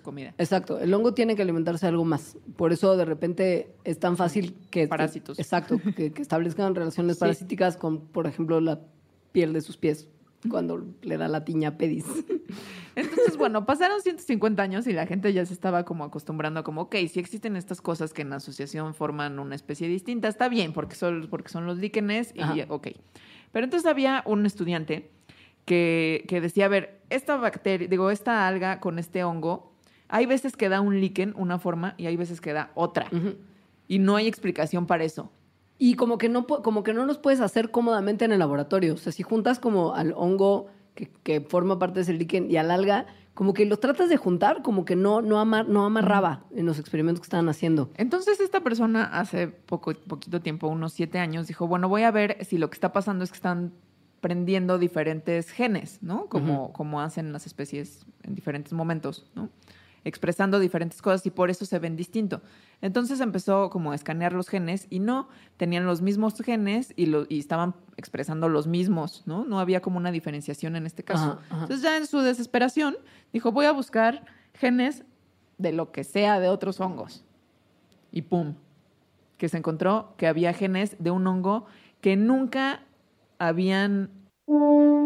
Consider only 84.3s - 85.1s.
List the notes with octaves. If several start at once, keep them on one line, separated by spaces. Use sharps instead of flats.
D4